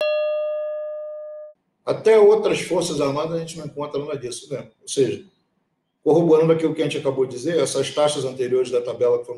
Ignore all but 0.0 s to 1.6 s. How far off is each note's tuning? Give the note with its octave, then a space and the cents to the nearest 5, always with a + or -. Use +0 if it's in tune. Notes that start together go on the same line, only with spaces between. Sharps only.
D#5 -45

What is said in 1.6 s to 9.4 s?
Até outras Forças Armadas a gente não encontra nada disso, né? Ou seja, corroborando aquilo que a gente acabou de dizer, essas taxas anteriores da tabela que foi